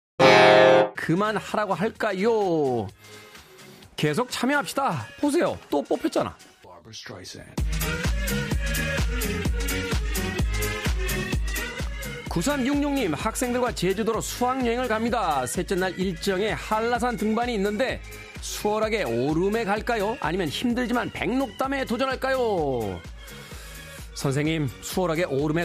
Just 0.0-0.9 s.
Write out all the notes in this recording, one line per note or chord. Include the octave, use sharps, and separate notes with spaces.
G#2 C3 F3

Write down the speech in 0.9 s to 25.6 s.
그만하라고 할까요? 계속 참여합시다. 보세요. 또 뽑혔잖아. 9366님, 학생들과 제주도로 수학여행을 갑니다. 셋째 날 일정에 한라산 등반이 있는데 수월하게 오름에 갈까요? 아니면 힘들지만 백록담에 도전할까요? 선생님, 수월하게 오름에